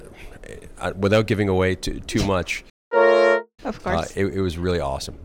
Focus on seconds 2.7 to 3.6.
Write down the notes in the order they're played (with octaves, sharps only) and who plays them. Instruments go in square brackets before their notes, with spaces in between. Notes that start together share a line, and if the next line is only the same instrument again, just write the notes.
[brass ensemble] A3 F4 A#4 [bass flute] C#5